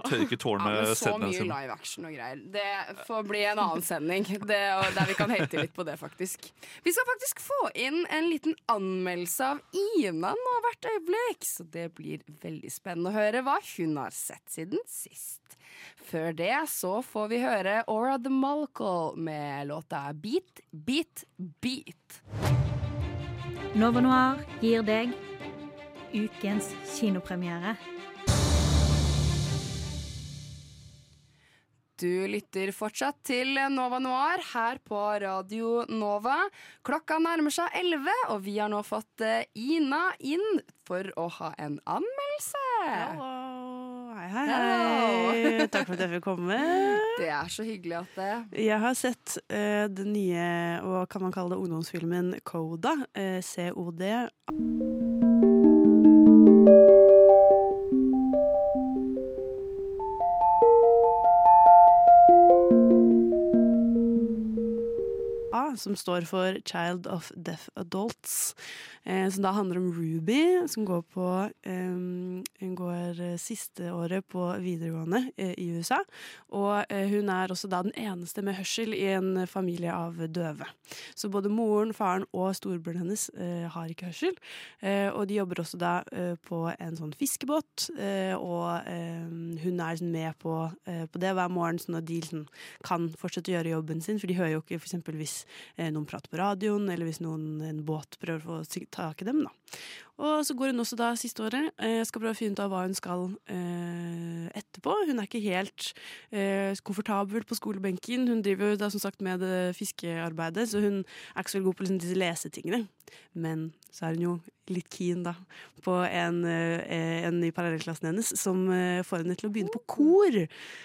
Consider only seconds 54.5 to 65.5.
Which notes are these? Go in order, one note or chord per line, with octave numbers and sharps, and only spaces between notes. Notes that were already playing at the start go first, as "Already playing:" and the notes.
Already playing: D#4
A#3
C5
A#3
A#3
G4
D#4
A3
D#4
A3
G4
D5
G4
D5
G5
G4
G4
C4
G5
D5
G5
C4
G4
C5
G4
G4
G4
A5
F5
A5
A#4
F5
A5
F5
A5
F5
F5
F5
F4
C5
A#3
F4
F4
D#5
A#3
A#3
A#4
A3
A3
A#4
A#4
G4
A#4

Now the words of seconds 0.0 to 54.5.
tørker tårene Ja, men så mye live action og greier. Det får bli en annen sending, det, der vi kan hate litt på det, faktisk. Vi skal faktisk få inn en liten anmeldelse av Ina nå hvert øyeblikk, så det blir veldig spennende å høre hva hun har sett siden sist. Før det så får vi høre Aura the Malcolm med låta Beat, Beat, Beat. Nova Noir gir deg ukens kinopremiere. Du lytter fortsatt til Nova Noir her på Radio Nova. Klokka nærmer seg 11, og vi har nå fått eh, Ina inn for å ha en anmeldelse. Hei, hei, Hello. Takk for at jeg fikk komme. Det er så hyggelig at det Jeg har sett uh, den nye, og kan man kalle det ungdomsfilmen Coda, eh, CODA,